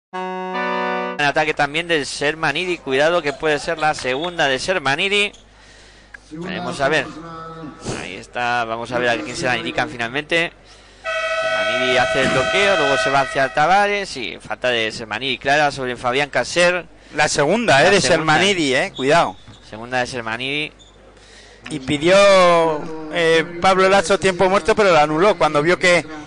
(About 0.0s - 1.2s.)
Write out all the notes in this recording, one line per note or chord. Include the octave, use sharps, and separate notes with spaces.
F#3
B3 D5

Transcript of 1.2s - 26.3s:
en ataque también de Sermanidi. Cuidado que puede ser la segunda de Sermanidi. Veremos a ver. Ahí está, vamos a ver a quién se la indican finalmente. Sermanidi hace el bloqueo, luego se va hacia Tavares y falta de Sermanidi clara sobre Fabián Caser. La segunda, La eh, de. Sermanidi, eh, cuidado. Segunda de Sermanidi. Y pidió eh, Pablo Lazo tiempo muerto, pero lo anuló cuando vio que